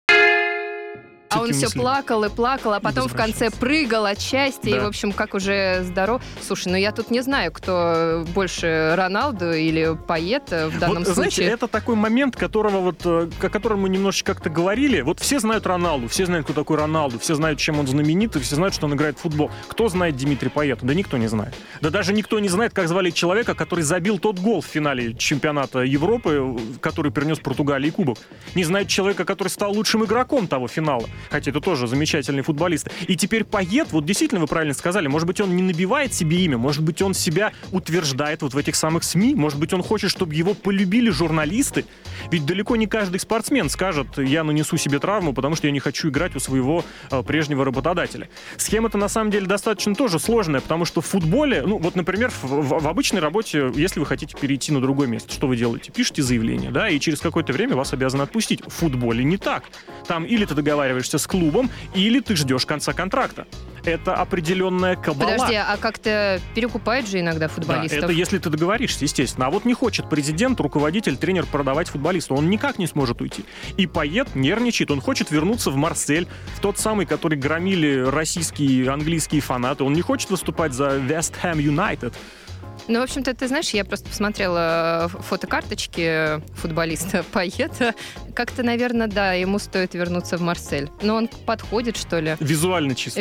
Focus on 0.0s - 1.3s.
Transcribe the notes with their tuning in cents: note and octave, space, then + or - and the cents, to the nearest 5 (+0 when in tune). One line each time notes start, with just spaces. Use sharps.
F4 +0 G#4 +0